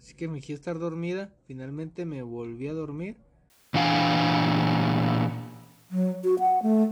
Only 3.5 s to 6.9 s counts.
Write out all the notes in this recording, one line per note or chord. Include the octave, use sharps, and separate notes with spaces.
A#2 E3 D4 F5 G5 G#5
F#3
F#4
F#5
A3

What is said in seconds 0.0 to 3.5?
Así que fingí estar dormida. Finalmente me volví a dormir,